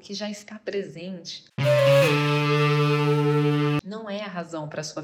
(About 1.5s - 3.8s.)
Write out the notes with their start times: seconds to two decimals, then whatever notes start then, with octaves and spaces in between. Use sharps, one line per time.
1.59 C#3
1.64 C3 D5
1.75 D5
1.79 C#5
1.87 C#3
2.02 D#3
2.08 D3 A4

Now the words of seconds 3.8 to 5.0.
não é a razão para a sua